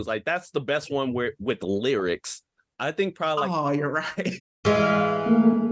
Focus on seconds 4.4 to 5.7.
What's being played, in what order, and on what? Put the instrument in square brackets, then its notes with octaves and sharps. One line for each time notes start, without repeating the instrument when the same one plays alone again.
[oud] E3 G#3 [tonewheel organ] F5
[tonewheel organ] A3 A#3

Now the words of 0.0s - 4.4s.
It's like that's the best one where with lyrics. I think probably like oh, you're right.